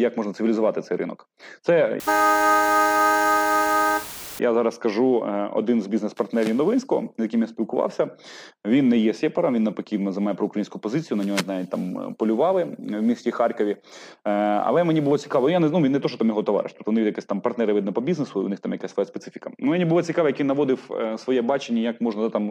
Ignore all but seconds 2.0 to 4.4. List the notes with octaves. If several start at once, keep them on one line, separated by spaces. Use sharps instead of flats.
D#4 G#4